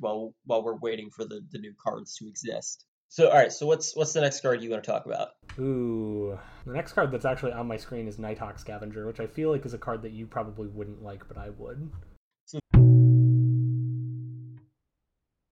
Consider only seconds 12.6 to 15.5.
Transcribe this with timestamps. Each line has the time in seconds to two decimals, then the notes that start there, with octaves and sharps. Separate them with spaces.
12.74 B2 D#4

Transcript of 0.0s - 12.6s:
while while we're waiting for the, the new cards to exist. So all right, so what's what's the next card you want to talk about? Ooh, the next card that's actually on my screen is Nighthawk Scavenger, which I feel like is a card that you probably wouldn't like, but I would. So